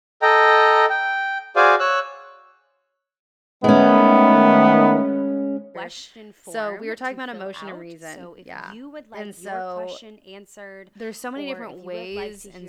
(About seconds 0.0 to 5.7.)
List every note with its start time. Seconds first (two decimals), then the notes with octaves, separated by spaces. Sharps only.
0.22 A4 D#5 G5 A#5
0.89 G5
1.56 F#4 G#4 C5 D5 F5 G#5
1.80 C#5 E6 F#6
3.64 D#3 G#3 A3 B3 C#4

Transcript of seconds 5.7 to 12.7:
Question so we were talking about emotion out. and reason. So if yeah. you would like and so your question answered, there's so many different ways like and